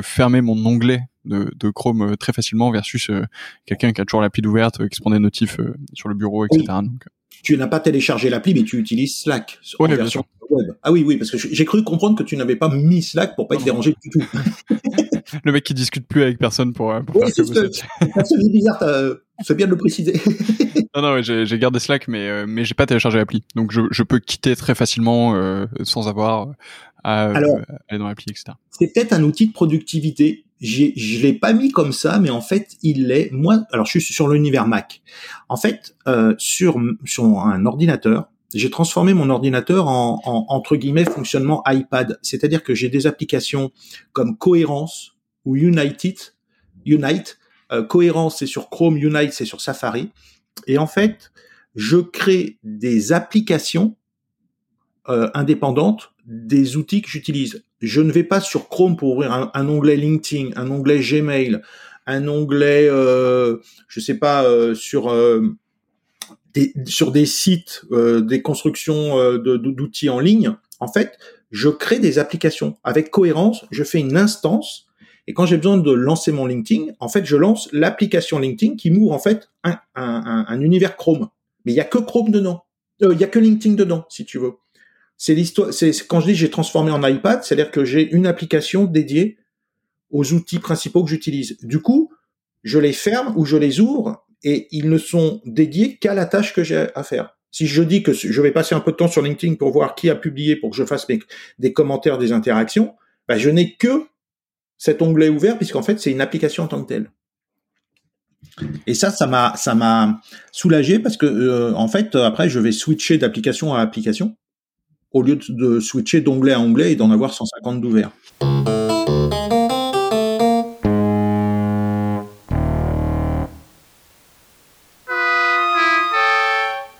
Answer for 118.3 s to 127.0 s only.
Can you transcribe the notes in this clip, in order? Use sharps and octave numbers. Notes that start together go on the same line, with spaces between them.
C#2
A2
E4
D2
G#3
A#3
C4
G4
A3
A#3
G#2
D#1
F4 B4 D#6
E4
A4 C#5 G5